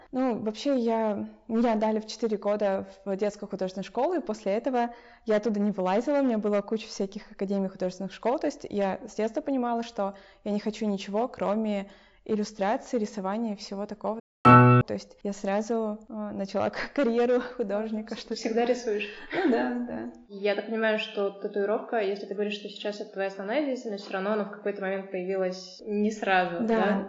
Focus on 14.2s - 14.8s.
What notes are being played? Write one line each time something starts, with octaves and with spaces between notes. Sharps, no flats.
B2 E6